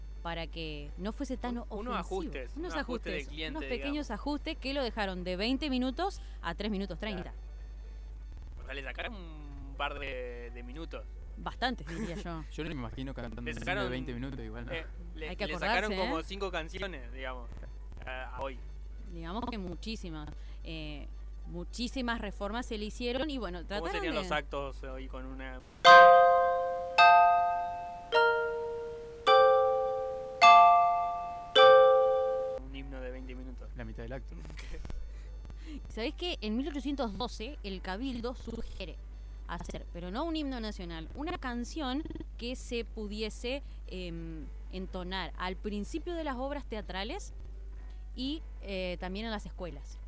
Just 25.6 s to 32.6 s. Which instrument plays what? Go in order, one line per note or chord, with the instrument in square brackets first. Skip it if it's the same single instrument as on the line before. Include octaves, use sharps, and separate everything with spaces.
[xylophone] C5 F5 C6 D#6 G6
F5 A5 D#6 G6
A#4 D#5 A#5 F6
A4 C5 G5 D6
F5 A5 D6
A4 C5 G5 D6